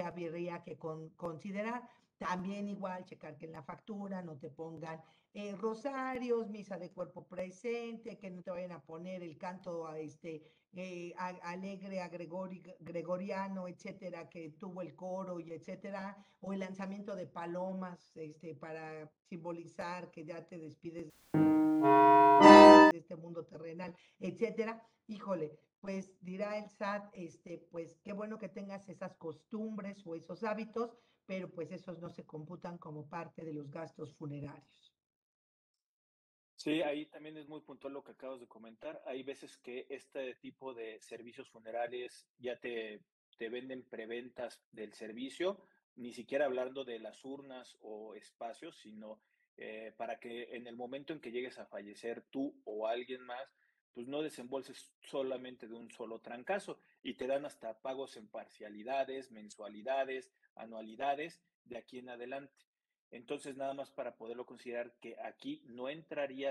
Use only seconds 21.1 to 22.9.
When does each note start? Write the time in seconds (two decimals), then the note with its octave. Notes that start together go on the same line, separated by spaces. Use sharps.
21.34 D#3
21.82 C#3
22.40 C#2 G3 D#4 A5 B5